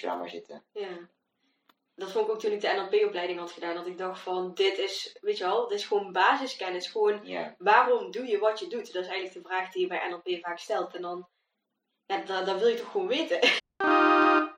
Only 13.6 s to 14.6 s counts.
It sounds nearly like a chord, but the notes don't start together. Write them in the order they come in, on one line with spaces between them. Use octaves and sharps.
G4 D#4 F4 D#5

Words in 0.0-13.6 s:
je, laat maar zitten. Ja. Dat vond ik ook toen ik de NLP-opleiding had gedaan. Dat ik dacht van, dit is, weet je wel, dit is gewoon basiskennis. Gewoon, waarom doe je wat je doet? Dat is eigenlijk de vraag die je bij NLP vaak stelt. En dan, ja, dan, dan wil je toch gewoon weten.